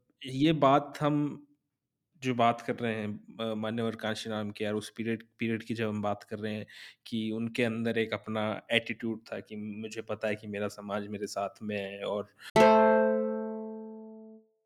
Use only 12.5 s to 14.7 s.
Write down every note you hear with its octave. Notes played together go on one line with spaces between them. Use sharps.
A3 C5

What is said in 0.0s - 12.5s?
ये बात हम जो बात कर रहे हैं मान्यवर कांशीराम के यार, उस पीरियड पीरियड की जब हम बात कर रहे हैं कि उनके अंदर एक अपना एटीट्यूड था कि मुझे पता है कि मेरा समाज मेरे साथ में है और